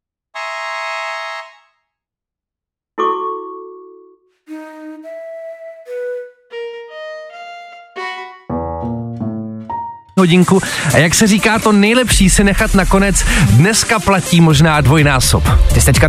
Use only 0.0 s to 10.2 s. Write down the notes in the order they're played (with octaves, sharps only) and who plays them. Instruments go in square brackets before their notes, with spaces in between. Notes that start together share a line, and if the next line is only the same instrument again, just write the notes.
[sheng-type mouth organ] E5 G#5 A#5 C6 C#6 D#6
[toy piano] E4 F#4 A4 C#6 D6
[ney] D#4
E5
B4
[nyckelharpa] A#4
D#5
F5
F#4 B5
[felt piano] E2
A#2
A2
A#5